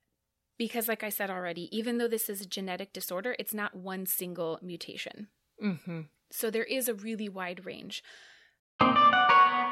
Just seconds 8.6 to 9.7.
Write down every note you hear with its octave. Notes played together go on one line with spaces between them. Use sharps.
A#3 C4 D#4
D5
F#5
A#4 B4 C#5
B3